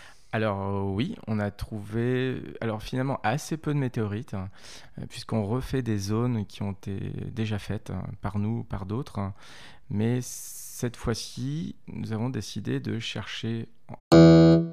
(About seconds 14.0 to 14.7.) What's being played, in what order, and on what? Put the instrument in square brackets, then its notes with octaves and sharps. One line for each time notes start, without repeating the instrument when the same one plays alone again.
[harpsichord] E2